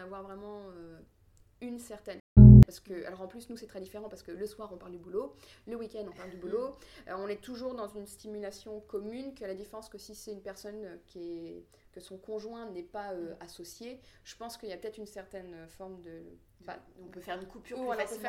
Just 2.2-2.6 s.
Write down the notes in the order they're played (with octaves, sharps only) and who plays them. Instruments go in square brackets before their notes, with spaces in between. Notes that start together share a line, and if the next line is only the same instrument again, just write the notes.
[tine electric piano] B1 B2 G#3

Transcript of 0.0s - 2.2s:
avoir vraiment une certaine.